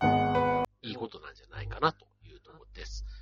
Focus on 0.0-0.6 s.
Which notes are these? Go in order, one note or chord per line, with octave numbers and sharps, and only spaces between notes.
G#1 G#2 G#3 B3 F#5
B4